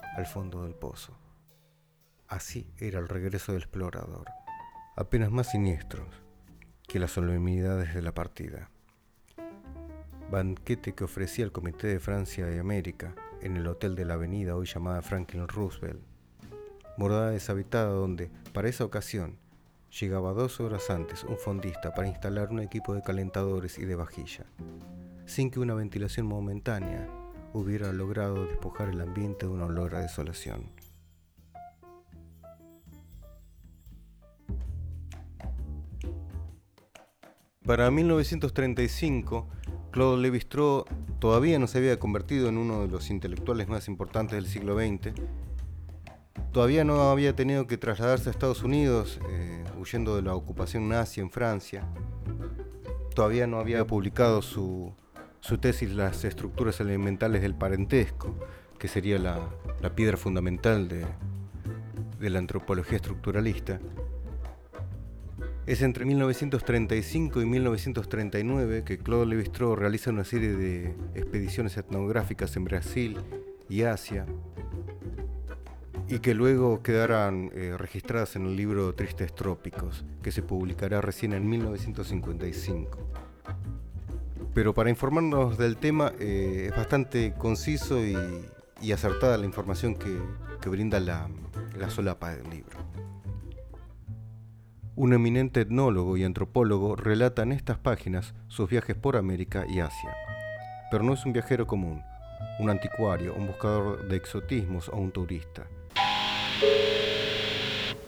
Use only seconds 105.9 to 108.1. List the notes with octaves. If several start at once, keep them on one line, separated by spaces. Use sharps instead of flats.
G#2 C3 G5 G#5 B5
G#4 A4 C#5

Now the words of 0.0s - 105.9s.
al fondo del pozo. Así era el regreso del explorador, apenas más siniestros que las solemnidades de la partida. Banquete que ofrecía el Comité de Francia y América en el hotel de la avenida hoy llamada Franklin Roosevelt morada deshabitada donde, para esa ocasión, llegaba dos horas antes un fondista para instalar un equipo de calentadores y de vajilla, sin que una ventilación momentánea hubiera logrado despojar el ambiente de un olor a desolación. Para 1935, Claude Lévi-Strauss todavía no se había convertido en uno de los intelectuales más importantes del siglo XX Todavía no había tenido que trasladarse a Estados Unidos, eh, huyendo de la ocupación nazi en Francia. Todavía no había publicado su, su tesis Las estructuras elementales del parentesco, que sería la, piedra fundamental de, de la antropología estructuralista, es entre 1935 y 1939 que Claude Lévi-Strauss realiza una serie de expediciones etnográficas en Brasil y Asia y que luego quedarán eh, registradas en el libro Tristes Trópicos, que se publicará recién en 1955. Pero para informarnos del tema eh, es bastante conciso y, acertada la información que, brinda la, la solapa del libro. Un eminente etnólogo y antropólogo relata en estas páginas sus viajes por América y Asia. Pero no es un viajero común, un anticuario, un buscador de exotismos o un turista.